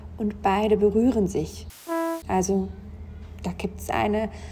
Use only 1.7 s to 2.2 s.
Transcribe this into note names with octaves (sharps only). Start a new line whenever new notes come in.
E4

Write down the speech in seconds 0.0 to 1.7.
und beide berühren sich.